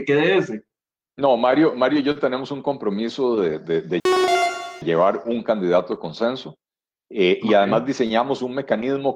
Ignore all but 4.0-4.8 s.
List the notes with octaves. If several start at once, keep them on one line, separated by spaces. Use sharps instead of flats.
F#4
F#4
F5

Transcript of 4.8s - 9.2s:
llevar un candidato de consenso eh, y además diseñamos un mecanismo